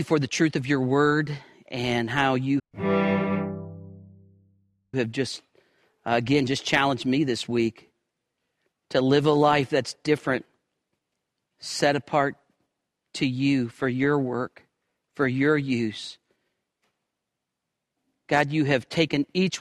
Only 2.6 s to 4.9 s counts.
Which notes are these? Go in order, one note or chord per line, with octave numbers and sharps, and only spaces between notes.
G2 E3 G3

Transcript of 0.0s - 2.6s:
you for the truth of your word and how you